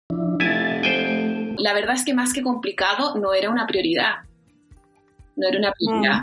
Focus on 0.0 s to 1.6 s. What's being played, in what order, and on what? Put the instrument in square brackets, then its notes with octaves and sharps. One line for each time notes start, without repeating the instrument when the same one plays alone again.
[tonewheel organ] F3 D4 E4
[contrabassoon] F1 [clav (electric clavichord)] E4 G#5 [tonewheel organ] A6
[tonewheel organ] A3 [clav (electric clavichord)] C5 G5 G#5